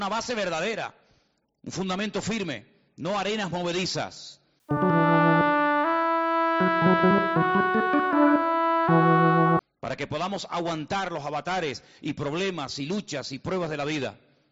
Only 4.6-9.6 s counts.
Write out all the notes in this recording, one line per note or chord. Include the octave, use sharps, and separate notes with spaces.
D3 D4
F#3
E3
E4
F#3
E3
F#3
F#3
G3
E3 F#4
G3
A3
D4
D4 E4
E3 F#4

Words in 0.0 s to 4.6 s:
una base verdadera, un fundamento firme, no arenas movedizas,